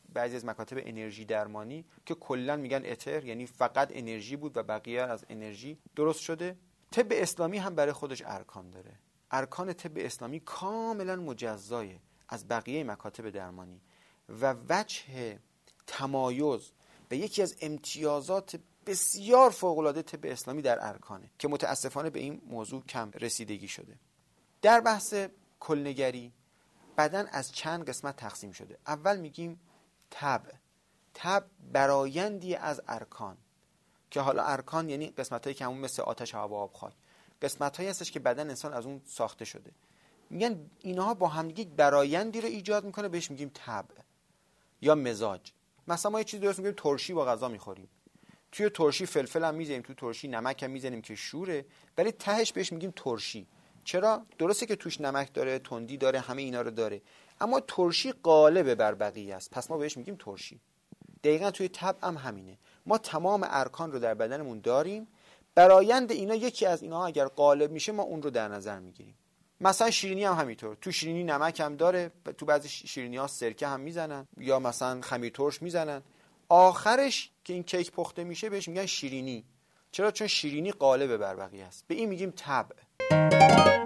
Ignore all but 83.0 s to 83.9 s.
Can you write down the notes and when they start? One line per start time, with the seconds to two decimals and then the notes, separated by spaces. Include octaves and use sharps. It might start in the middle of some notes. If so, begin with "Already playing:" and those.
Already playing: C5
83.10 D#3
83.31 D#3 C#5
83.40 G5
83.49 F5
83.53 A#3 D#5
83.66 C#5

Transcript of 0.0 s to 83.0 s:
بعضی از مکاتب انرژی درمانی که کلا میگن اتر یعنی فقط انرژی بود و بقیه از انرژی درست شده طب اسلامی هم برای خودش ارکان داره. ارکان طب اسلامی کاملا مجزایه از بقیه مکاتب درمانی. و وجه تمایز یکی از امتیازات بسیار فوقالعاده طب اسلامی در ارکانه که متاسفانه به این موضوع کم رسیدگی شده. در بحث کلنگری بدن از چند قسمت تقسیم شده. اول میگیم تب تب برایندی از ارکان که حالا ارکان یعنی قسمت هایی که همون مثل آتش هوا آب خاک. قسمت هایی هستش که بدن انسان از اون ساخته شده. میگن اینها با همدیگه برایندی رو ایجاد می‌کنه بهش میگیم تب یا مزاج. مثلا ما یه چیزی درست میگیم ترشی با غذا می‌خوریم. توی ترشی فلفل هم می‌زنیم تو ترشی نمک هم می‌زنیم که شوره ولی تهش بهش میگیم ترشی. چرا؟ درسته که توش نمک داره تندی داره همه اینا رو داره. اما ترشی قالب بر بقیه است. پس ما بهش میگیم ترشی. دقیقا توی تب هم همینه. ما تمام ارکان رو در بدنمون داریم. برایند اینا یکی از اینا اگر قالب میشه ما اون رو در نظر می‌گیریم. مثلا شیرینی هم همینطور. تو شیرینی نمک هم داره تو بعضی شیرینی ها سرکه هم می‌زنن یا مثلا خمیر ترش می‌زنن. آخرش که این کیک پخته میشه بهش میگن شیرینی. چرا؟ چون شیرینی قالب بر بقیه است. به این میگیم تب